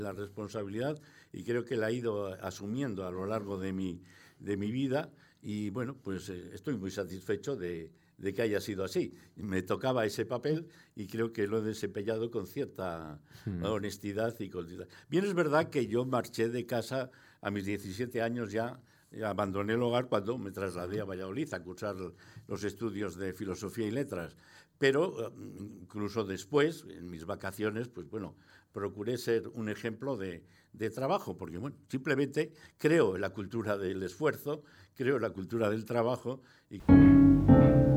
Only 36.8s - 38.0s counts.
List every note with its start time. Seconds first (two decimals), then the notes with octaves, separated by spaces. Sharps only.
36.89 G1 F#2 D#3 C#4
37.48 C#2 C3 E3 A3 C4 D4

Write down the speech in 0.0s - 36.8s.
la responsabilidad y creo que la he ido asumiendo a lo largo de mi, de mi vida. Y bueno, pues eh, estoy muy satisfecho de, de, que haya sido así. Me tocaba ese papel y creo que lo he desempeñado con cierta hmm. honestidad y con... Bien, es verdad que yo marché de casa a mis 17 años ya abandoné el hogar cuando me trasladé a Valladolid a cursar los estudios de filosofía y letras. Pero eh, incluso después, en mis vacaciones, pues bueno, procuré ser un ejemplo de, de trabajo, porque bueno, simplemente creo en la cultura del esfuerzo, creo en la cultura del trabajo y